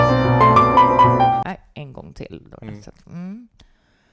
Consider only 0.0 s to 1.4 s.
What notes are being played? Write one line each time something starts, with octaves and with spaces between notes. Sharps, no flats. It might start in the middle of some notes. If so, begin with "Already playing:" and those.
Already playing: B1 D5
C4
B2
A3 C6
B2 D6
C4 B5
C4
B5
B2
G5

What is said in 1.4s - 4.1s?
Nej, en gång till. Då. Mm. Att, mm.